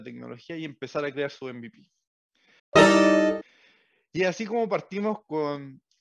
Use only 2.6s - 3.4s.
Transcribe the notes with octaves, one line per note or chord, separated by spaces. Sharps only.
G3 D#4 E4 A4 A#4 D5 D#5